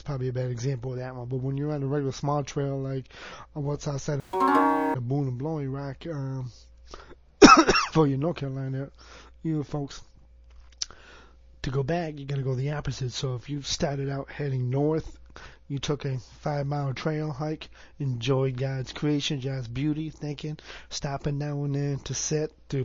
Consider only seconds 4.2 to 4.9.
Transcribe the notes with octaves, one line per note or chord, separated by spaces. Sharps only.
F#3
C4
C#4
D#3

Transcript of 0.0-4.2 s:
probably a bad example of that one, but when you're on a regular small trail like what's outside